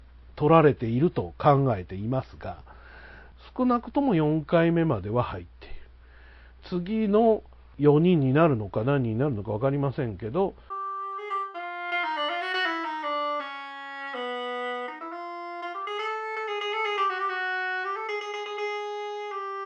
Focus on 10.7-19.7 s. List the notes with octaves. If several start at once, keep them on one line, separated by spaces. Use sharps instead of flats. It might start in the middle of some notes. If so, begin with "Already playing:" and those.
Already playing: G4
G#4
G4
F4
F4
D#4
D4
F4
F#4
F#4
E4
D#4
D4
C#4
B3
D#4
E4
F4
F4
G4
G#4
A4
A4
G#4
G#4
A4
G#4
G4
F#4
G4
F#4
G4
A4
G#4
G#4
G#4
G#4
G#4
G4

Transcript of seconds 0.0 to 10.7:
取られていると考えていますが、少なくとも4回目までは入っている。次の 4人になるのか何人になるのか分かりませんけど、